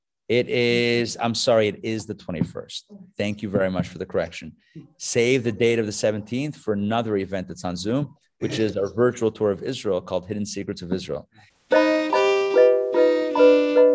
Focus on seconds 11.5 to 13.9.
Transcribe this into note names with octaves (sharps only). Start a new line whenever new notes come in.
D#4 C5 D#5 B5
G4 C5 D#5 B5
F4 B4 D#5
D#4 F4 B4 D#5
D4 B4 D#5 B5
B4 D#5 B5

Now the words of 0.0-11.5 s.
It is, I'm sorry, it is the 21st. Thank you very much for the correction. Save the date of the 17th for another event that's on Zoom, which is our virtual tour of Israel called Hidden Secrets of Israel.